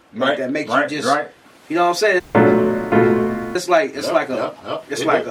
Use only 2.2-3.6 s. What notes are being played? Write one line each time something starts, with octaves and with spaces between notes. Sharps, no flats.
B2 F#3 A3 D4 F4
B2 A3 F4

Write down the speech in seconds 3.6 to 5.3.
It's like it's Yep, like a yep, yep. it's It like do.